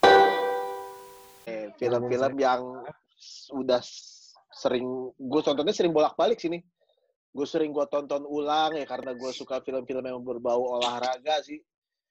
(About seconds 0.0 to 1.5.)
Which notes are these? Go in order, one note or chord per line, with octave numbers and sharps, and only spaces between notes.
G4 B4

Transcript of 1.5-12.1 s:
film-film yang udah sering gue tontonnya sering bolak-balik sini gue sering gue tonton ulang ya karena gue suka film-film yang berbau olahraga sih